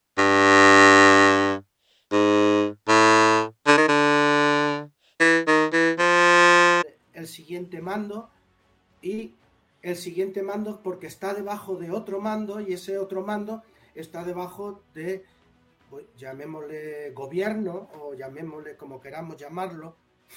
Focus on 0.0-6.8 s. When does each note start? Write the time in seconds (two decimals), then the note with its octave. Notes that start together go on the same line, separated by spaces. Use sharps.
0.18 G2
2.12 G#2
2.89 A2
3.67 D3
3.77 D#3
3.89 D3
5.21 E3
5.47 D#3
5.73 E3
5.99 F3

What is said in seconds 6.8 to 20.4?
el siguiente mando y el siguiente mando porque está debajo de otro mando y ese otro mando está debajo de, pues, llamémosle gobierno o llamémosle como queramos llamarlo.